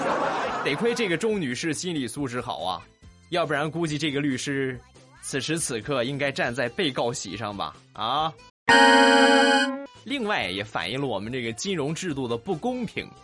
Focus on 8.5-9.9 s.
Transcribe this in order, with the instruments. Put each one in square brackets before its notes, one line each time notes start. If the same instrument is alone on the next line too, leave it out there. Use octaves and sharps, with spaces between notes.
[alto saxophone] A#3 [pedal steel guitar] C4 A#5 [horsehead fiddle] C#4 [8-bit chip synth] G#5 F#6 G6